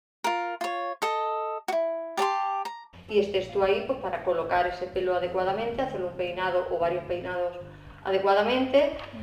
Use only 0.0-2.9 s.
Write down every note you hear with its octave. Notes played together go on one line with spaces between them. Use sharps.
F4 A#4
F4 C#5
A4 D#5
E4 F#4
G4 D5 A5 C6
A#5